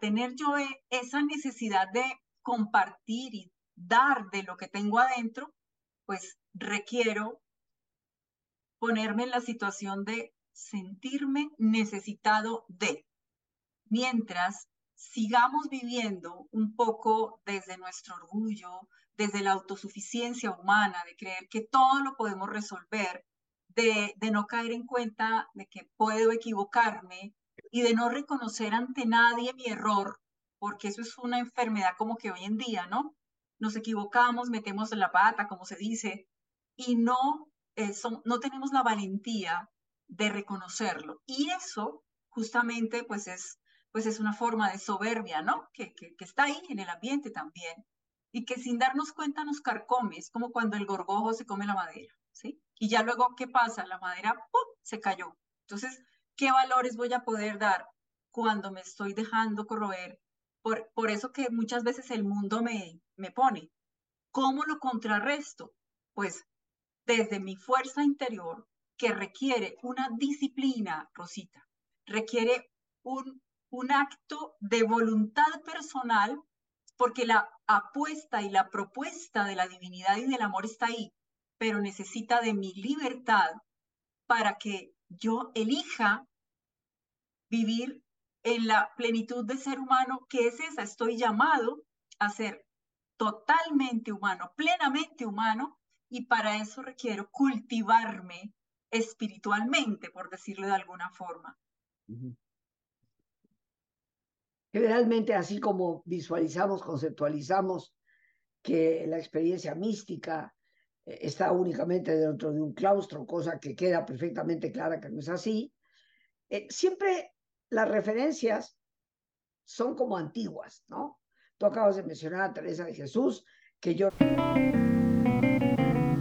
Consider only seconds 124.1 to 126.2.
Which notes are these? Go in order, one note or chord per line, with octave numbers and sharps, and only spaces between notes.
E2 C3 E3 C#4 D#4
D4 E4
C4 D4
G2 E3 A#3 C4
C2 A#2 B3
C4 D4
B3 C#4
D#2 C#3 E3 A#3 C4
B3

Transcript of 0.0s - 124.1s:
tener yo e, esa necesidad de compartir y dar de lo que tengo adentro, pues requiero ponerme en la situación de sentirme necesitado de. Mientras sigamos viviendo un poco desde nuestro orgullo, desde la autosuficiencia humana, de creer que todo lo podemos resolver, de, de no caer en cuenta de que puedo equivocarme y de no reconocer ante nadie mi error, porque eso es una enfermedad como que hoy en día, ¿no? Nos equivocamos, metemos la pata, como se dice, y no, eh, no tenemos la valentía de reconocerlo. Y eso justamente pues es, pues es una forma de soberbia, ¿no? Que, que, está ahí en el ambiente también y que sin darnos cuenta nos carcome, es como cuando el gorgojo se come la madera, ¿sí? Y ya luego, ¿qué pasa? La madera ¡pum! se cayó. Entonces, ¿qué valores voy a poder dar cuando me estoy dejando corroer? Por, por eso que muchas veces el mundo me, me pone. ¿Cómo lo contrarresto? Pues desde mi fuerza interior, que requiere una disciplina, Rosita, requiere un, un acto de voluntad personal, porque la apuesta y la propuesta de la divinidad y del amor está ahí, pero necesita de mi libertad para que yo elija vivir en la plenitud de ser humano, que es esa, estoy llamado a ser totalmente humano, plenamente humano, y para eso requiero cultivarme espiritualmente, por decirlo de alguna forma. Generalmente, así como visualizamos, conceptualizamos que la experiencia mística eh, está únicamente dentro de un claustro, cosa que queda perfectamente clara que no es así, eh, siempre las referencias son como antiguas, ¿no? Tú acabas de mencionar a Teresa de Jesús, que yo